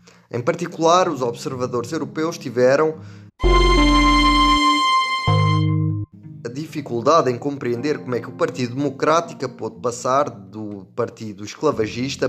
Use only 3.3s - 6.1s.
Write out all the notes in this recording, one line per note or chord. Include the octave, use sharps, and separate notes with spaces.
F#1 F4 F#4 C6
D4
G#2 D#3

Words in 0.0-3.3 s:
Em particular, os observadores europeus tiveram